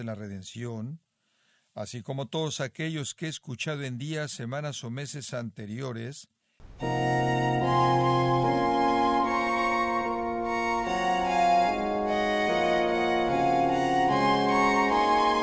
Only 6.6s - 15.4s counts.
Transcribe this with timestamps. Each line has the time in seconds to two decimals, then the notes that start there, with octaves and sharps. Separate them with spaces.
6.81 C3 F3 A#3 D#4 A#4 F#5 A#5
7.62 C3 F3 C4 F4 G#5 C6
8.03 G#5 C6
8.43 A#3 C#4 F4 A#4 G#5 C6
9.24 A#3 F4 C5 A#5 C#6
10.05 A#3 F4 A#4
10.45 A#5 C#6
10.86 F#3 C4 F4 A#4 C#5 F#5 A#5
11.27 F5 G#5
11.67 G#3 D#4 F#4 C#5
12.07 D#5 F#5
12.48 F3 A#3 F4 A#4 C#5
12.88 D#5 F#5
13.29 C#3 F3 C4 F#4 F5 G#5
13.70 F#5 A#5
14.10 G#3 C#4 F#4 C5 G#5 C6
14.50 A#5 C#6
14.90 A#3 D#4 G#4 G#5 C6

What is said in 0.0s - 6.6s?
la redención, así como todos aquellos que he escuchado en días, semanas o meses anteriores,